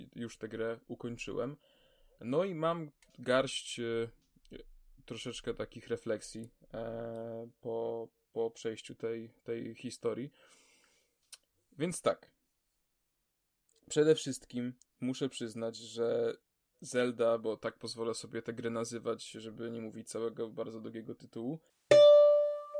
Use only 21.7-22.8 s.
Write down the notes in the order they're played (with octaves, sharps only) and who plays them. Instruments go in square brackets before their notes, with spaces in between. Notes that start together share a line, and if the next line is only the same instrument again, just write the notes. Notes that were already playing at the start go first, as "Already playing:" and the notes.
[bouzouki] D5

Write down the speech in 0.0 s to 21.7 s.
już tę grę ukończyłem. No i mam garść e, troszeczkę takich refleksji e, po, po przejściu tej, tej historii. Więc tak. Przede wszystkim muszę przyznać, że Zelda, bo tak pozwolę sobie tę grę nazywać, żeby nie mówić całego bardzo długiego tytułu.